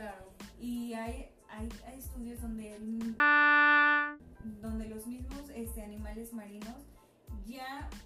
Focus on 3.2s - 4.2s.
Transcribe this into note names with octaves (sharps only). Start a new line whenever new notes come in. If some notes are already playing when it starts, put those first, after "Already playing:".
Already playing: D4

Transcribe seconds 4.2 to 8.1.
donde los mismos este, animales marinos ya